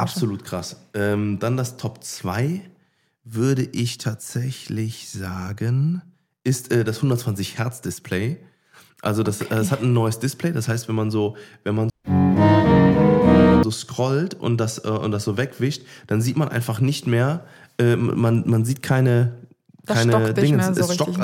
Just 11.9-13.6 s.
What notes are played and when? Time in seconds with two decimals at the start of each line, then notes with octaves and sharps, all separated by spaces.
12.05 F#2 C#3 F#3
12.35 G#2 E3 G#3 D#4
12.64 D#2 C#3 F#3 A#3
12.94 D#3 G#3 B3
13.23 E2 B2 F#3 A#3 D#4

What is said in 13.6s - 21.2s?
so scrollt und das, äh, und das so wegwischt, dann sieht man einfach nicht mehr, äh, man, man sieht keine, Das keine Dinge. so es stockt, richtig, ne?